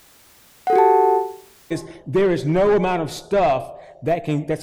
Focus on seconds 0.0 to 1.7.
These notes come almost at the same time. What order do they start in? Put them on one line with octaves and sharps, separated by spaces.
F#5 A4 F#4 G4 A5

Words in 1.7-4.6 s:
is there is no amount of stuff that can that's